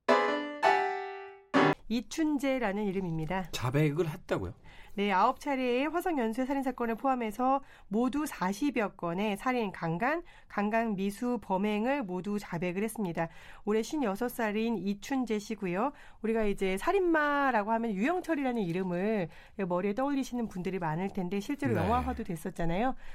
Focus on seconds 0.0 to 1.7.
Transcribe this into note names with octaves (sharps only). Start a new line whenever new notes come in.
B3 G#4 C5 D5 E5
D4
G4 E5 F#5 G#5 A5
B2 D3 D#3 G3 C#4 D4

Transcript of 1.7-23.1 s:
이춘재라는 이름입니다. 자백을 했다고요? 네, 아홉 차례의 화성 연쇄 살인 사건을 포함해서 모두 40여 건의 살인, 강간, 강간 미수 범행을 모두 자백을 했습니다. 올해 56살인 이춘재 씨고요. 우리가 이제 살인마라고 하면 유영철이라는 이름을 머리에 떠올리시는 분들이 많을 텐데 실제로 네. 영화화도 됐었잖아요.